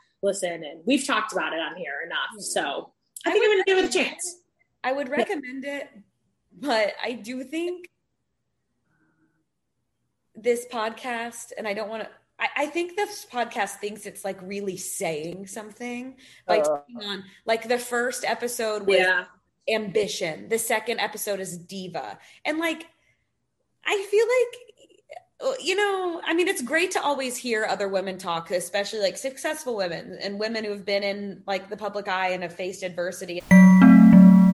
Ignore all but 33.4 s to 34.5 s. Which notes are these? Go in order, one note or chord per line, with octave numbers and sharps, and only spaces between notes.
F#3 B6
A3 C4
F#3